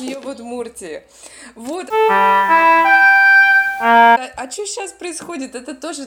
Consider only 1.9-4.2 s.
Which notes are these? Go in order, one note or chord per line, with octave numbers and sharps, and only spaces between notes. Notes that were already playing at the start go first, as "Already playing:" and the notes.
A4
G3
E4
G5
A#3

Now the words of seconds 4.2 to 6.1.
а, а что сейчас происходит? Это тоже